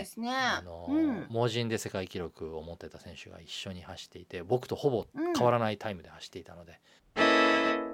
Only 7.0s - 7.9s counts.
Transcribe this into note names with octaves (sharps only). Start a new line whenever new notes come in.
A#3 C#4 E4 A4 B4 D#5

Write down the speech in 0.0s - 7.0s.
ね。あの、うん。盲人で世界記録を持ってた選手が一緒に走っていて僕とほぼうん変わらないタイムで走っていたので、